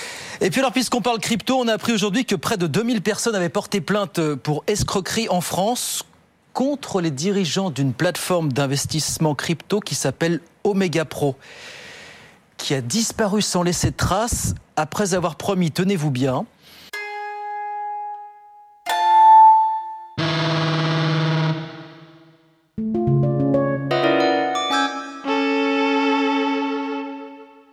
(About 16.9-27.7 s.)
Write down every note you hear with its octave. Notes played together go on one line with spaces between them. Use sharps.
G#4
F4 A5
D#3 E4
A3
F4
C#3
D5
C#4
C#5
F4 B4 D#5 E5 F#5 D#6
C#4 E4 A#4 D5
F#5
D6
C#4 G#5 D6 E6 G6 G#6
C#4 A4